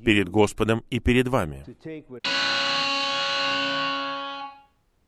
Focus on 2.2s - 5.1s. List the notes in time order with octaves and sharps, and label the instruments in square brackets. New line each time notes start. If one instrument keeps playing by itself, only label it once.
[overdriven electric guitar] C#4 B4